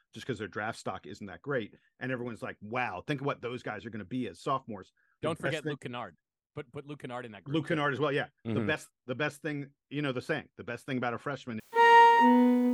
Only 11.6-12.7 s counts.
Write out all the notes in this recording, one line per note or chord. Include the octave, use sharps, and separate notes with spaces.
A#4 A#5
B3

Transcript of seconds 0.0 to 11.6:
just because their draft stock isn't that great. And everyone's like, wow, think of what those guys are going to be as sophomores. Don't forget thing, Luke Kennard. Put put Luke Kennard in that group. Luke Kennard as well. Yeah. Mm-hmm. The best the best thing, you know, the saying, the best thing about a freshman